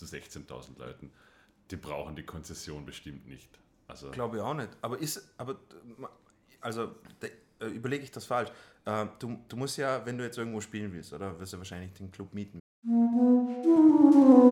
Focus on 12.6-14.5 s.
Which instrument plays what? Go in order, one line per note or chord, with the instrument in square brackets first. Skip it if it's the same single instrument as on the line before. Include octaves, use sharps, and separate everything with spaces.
[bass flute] A#3
B3
E4
D#4
D4
C#4
C#4
C4
B3